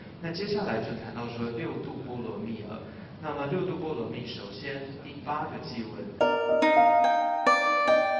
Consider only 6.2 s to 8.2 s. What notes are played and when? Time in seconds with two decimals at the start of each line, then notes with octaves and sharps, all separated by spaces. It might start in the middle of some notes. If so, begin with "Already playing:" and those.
6.21 A#4 D5
6.49 D#5
6.62 D#4
6.76 F5
7.04 G5
7.47 D5
7.88 D#5 G5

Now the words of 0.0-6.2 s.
那接下来就谈到说六度波罗蜜了。那么六度波罗蜜，首先第八个祭文，